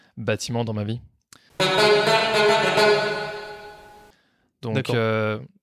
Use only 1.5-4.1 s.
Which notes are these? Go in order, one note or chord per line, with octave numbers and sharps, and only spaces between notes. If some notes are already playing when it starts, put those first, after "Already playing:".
F#3
G#3
A3
G#3
A3
F#3
G#3